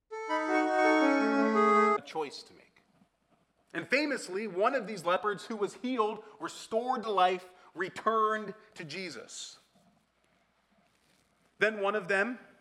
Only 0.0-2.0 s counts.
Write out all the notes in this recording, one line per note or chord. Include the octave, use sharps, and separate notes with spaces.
A4
D#4 B5
F#4
C#6
D#4
C#6
A4
C#4
A3
A3
G#4
A3